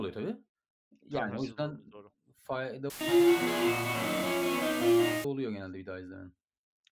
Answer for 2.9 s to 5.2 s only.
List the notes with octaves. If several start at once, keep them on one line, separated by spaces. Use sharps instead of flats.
D#4
C#3 F4
F4
F#4
F3 B3
G#4
F4
A#2 F#4
F#4
F#3 A#3 C#4
D#4
F3 C#4
C#4
B3
D#4
A#2 F4
D#4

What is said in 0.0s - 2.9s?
oluyor tabii. Tam Yani o tersi de yüzden doğru. fayda